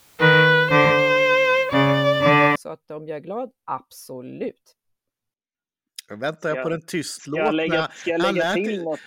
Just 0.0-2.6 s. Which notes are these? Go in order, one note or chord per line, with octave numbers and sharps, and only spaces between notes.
D#3 B4
D3 C5
C#3 D5
D3